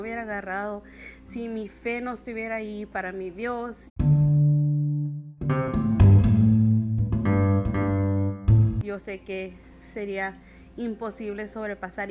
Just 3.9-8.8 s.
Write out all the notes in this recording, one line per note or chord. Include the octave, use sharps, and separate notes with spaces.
D3
D3
C3
A2
G2
A2
G2
A2
G2
A2
G2
A2